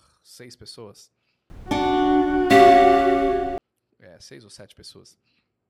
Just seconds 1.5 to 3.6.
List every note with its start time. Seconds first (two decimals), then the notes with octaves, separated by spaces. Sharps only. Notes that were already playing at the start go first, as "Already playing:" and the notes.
1.71 D4 F#4 F#5
2.51 C#4 G4 F5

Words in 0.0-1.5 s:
seis pessoas.